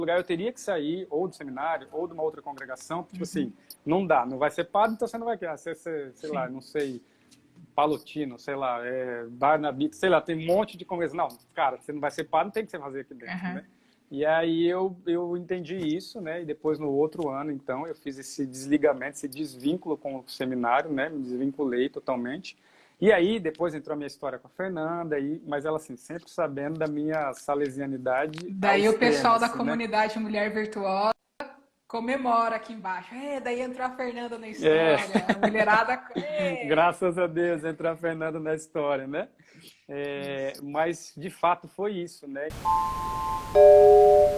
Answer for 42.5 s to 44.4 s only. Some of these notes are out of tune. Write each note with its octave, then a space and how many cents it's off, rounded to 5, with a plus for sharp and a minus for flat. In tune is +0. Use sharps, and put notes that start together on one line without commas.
A5 +0 C6 +0
G#4 -15 D5 +15 F#5 -15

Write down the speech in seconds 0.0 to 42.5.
lugar eu teria que sair, ou do seminário, ou de uma outra congregação, tipo uhum. assim, não dá, não vai ser padre, então você não vai querer, ser, ser sei Sim. lá, não sei, palotino, sei lá, é, Barnabita, sei lá, tem um monte de congregação. Não, cara, você não vai ser padre, não tem que você fazer aqui dentro, uhum. né? E aí eu, eu entendi isso, né? E depois no outro ano, então, eu fiz esse desligamento, esse desvínculo com o seminário, né? Me desvinculei totalmente. E aí, depois entrou a minha história com a Fernanda, e, mas ela, assim, sempre sabendo da minha salesianidade. Daí o pessoal da assim, né? comunidade Mulher Virtuosa comemora aqui embaixo. É, daí entrou a Fernanda na história. É. A mulherada. É. Graças a Deus entrou a Fernanda na história, né? É, mas, de fato, foi isso, né?